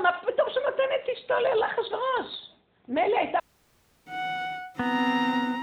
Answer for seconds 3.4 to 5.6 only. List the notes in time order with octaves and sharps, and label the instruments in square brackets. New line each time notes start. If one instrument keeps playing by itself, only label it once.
[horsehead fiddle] F#5
[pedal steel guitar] B3 [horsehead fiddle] C4 A#5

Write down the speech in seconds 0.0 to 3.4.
מה פתאום שנותנת אשתו לאחשורוש? מילא הייתה